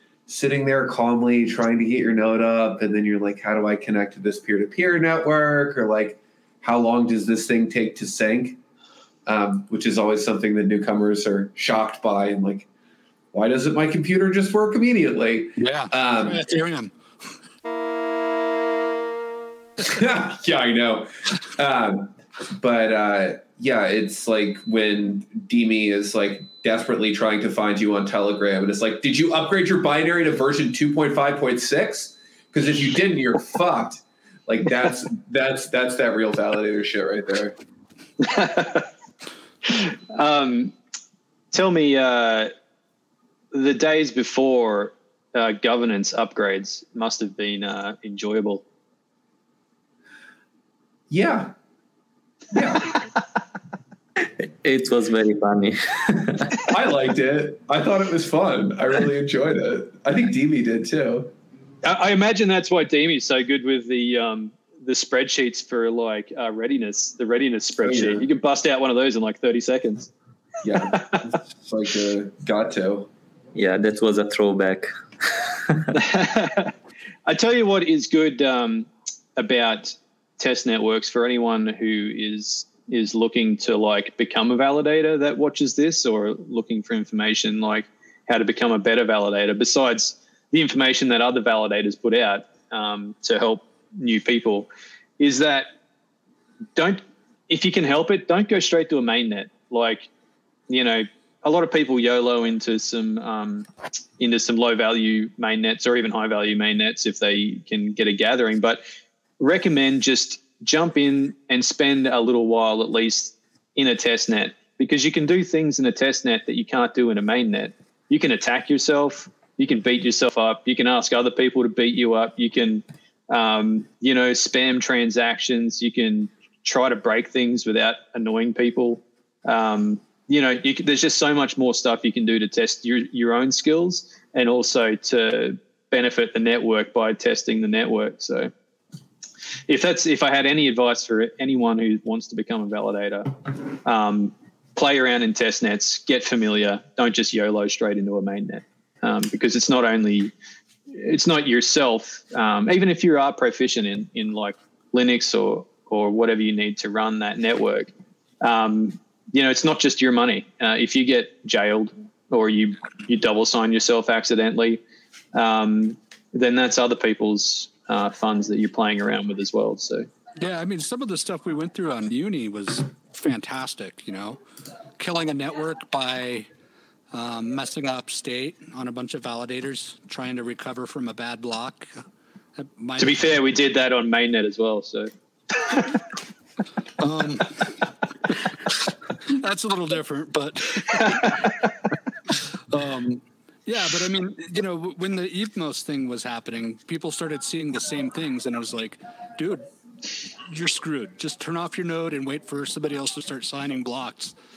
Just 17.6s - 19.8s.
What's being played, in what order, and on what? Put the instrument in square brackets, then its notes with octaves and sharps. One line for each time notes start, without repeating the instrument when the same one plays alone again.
[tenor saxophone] A#3 [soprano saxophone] E4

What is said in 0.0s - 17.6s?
sitting there calmly trying to get your node up and then you're like how do I connect to this peer-to-peer network or like how long does this thing take to sync? Um, which is always something that newcomers are shocked by and like why doesn't my computer just work immediately? Yeah. Um, Ethereum.